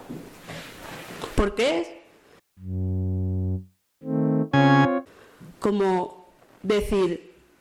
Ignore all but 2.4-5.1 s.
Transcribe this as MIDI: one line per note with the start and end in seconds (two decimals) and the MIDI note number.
2.59 3.55 42
4.03 4.42 51
4.03 4.42 57
4.03 4.42 60
4.53 4.85 49
4.53 4.98 60
4.53 4.98 65
4.53 4.98 73
4.53 4.85 80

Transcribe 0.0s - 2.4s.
Porque es